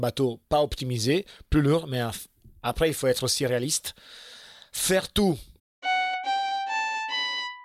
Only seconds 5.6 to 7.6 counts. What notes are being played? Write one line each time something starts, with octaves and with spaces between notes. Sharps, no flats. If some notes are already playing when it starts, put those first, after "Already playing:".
F#5
G5
A5
B5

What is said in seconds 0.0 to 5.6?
bateau pas optimisé, plus lourd, mais un- après, il faut être aussi réaliste. Faire tout